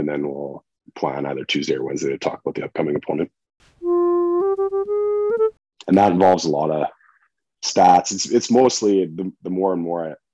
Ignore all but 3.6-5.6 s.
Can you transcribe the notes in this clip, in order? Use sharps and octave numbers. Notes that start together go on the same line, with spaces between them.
F4
G4
G4
G4
G#4
A#4
A4